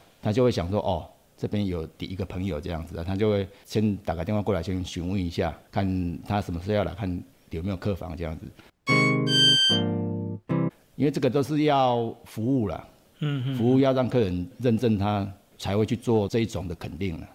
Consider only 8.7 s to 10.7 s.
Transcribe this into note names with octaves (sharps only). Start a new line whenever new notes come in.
C3 D#3 G#3 C#6
G6
G#2 F3 A#3 D4
C3 E3 G3